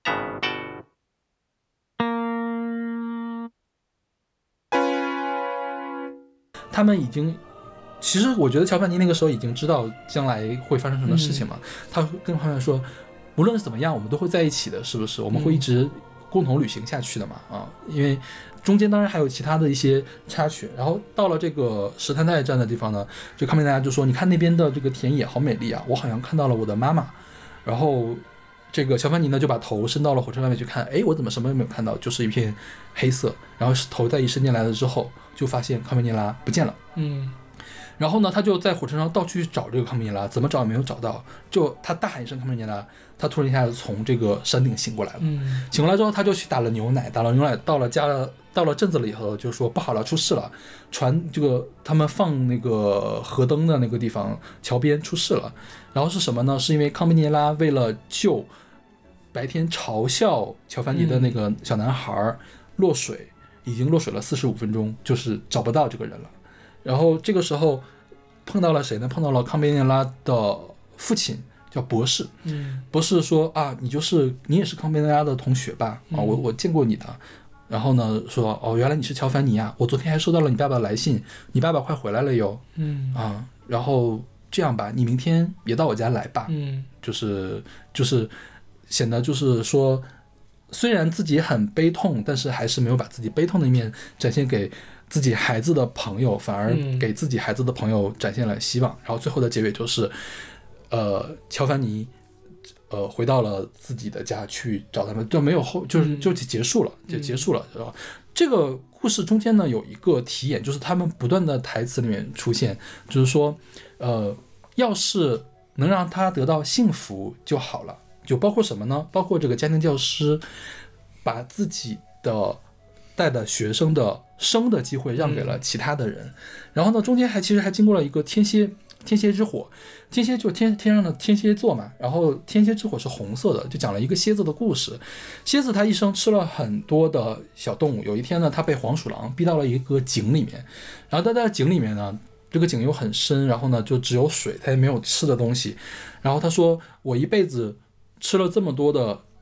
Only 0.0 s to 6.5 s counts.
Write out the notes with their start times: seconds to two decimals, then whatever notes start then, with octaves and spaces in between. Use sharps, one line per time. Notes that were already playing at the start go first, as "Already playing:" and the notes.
0.05 G#1 G2 C#3 B3 E5 A#5
0.43 G1 B2 F#4 F#5 G5 A5
2.00 A#3
4.72 C#4 F4 B4 G#5